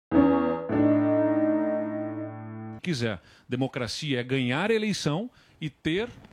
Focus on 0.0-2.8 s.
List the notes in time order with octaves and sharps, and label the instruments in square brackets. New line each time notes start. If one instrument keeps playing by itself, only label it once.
[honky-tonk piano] E2 C#4
[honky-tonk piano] A2 D4 [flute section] D#4 D#5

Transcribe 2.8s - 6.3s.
quiser. Democracia é ganhar a eleição e ter